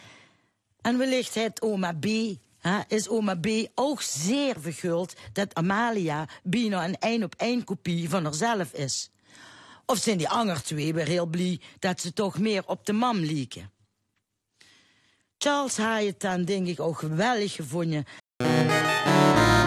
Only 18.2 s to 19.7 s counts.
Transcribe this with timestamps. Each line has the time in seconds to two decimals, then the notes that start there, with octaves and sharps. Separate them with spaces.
18.40 B2 D#3
18.69 G#4 D#5 F#5
18.84 D#5 A5
19.06 D3 F#3 E4
19.35 A1 D#4 F4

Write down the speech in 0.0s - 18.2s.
En wellicht het oma B, is oma B ook zeer verguld dat Amalia bijna een één op één kopie van haarzelf is. Of zijn die ander twee weer heel blij dat ze toch meer op de mam lieken? Charles had het dan denk ik ook geweldig gevonden